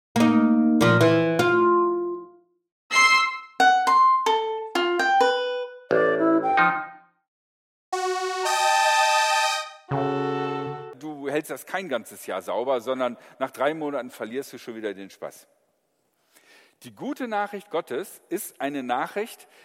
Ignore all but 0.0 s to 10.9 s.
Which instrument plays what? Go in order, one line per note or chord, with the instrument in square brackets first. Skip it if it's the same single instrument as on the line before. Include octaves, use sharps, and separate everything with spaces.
[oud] A#3 D#4
A#2 F3
E3
F4
[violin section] C6 C7 [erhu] E6
[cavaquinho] F#5
C6
A4
F4
G5
B4
[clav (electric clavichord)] A1 [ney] D5
[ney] E4
G5
[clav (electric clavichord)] F3 D#4
[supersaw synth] F#4
[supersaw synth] D#5 G5 D#6 [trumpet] A5
[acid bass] C#3 [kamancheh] F#4 A4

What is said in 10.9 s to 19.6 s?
du hältst das kein ganzes Jahr sauber, sondern nach drei Monaten verlierst du schon wieder den Spaß. Die gute Nachricht Gottes ist eine Nachricht,